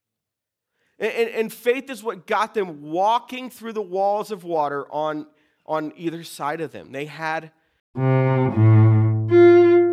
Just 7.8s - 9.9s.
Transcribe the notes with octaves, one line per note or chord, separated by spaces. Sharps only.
C3
A2
F4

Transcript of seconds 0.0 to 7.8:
And, and, and, faith is what got them walking through the walls of water on, on either side of them. They had